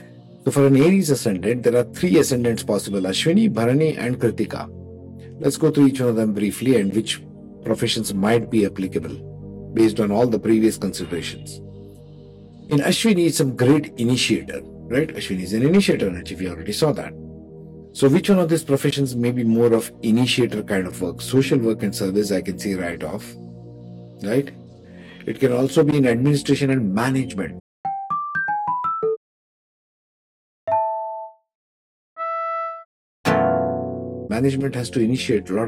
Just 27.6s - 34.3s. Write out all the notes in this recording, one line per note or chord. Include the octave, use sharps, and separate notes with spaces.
G5
D6
G6
G#5
B5
E6
A4
E5 A5
E5
F#2 B2 E3 F#3 A3 F4